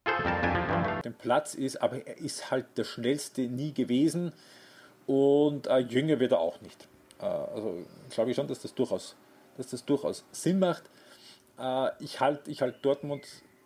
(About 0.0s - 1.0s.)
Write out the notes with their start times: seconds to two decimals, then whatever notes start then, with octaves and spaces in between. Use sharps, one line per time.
0.06 F4 G#4 A4 C5
0.25 F2 G3 A#4 A5
0.43 F2 D4 G4 G#5
0.55 F3
0.69 G2 E3 F3
0.85 A3 F5